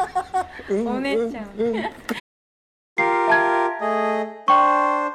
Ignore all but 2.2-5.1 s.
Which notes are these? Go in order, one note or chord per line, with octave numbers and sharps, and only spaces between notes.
F4 G4 A#4 C7
E5 A5 G#6
A3 G#4 D#5
D4 C5 G5 C#6